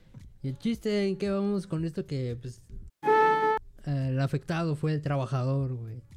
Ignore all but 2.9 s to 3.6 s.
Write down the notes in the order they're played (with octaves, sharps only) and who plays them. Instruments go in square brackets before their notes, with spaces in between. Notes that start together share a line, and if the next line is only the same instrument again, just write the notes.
[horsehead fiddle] A4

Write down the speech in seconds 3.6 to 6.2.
eh, el afectado fue el trabajador, güey.